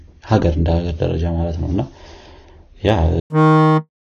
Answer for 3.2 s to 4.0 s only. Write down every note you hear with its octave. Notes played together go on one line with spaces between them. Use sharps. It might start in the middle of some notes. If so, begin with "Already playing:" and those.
D#3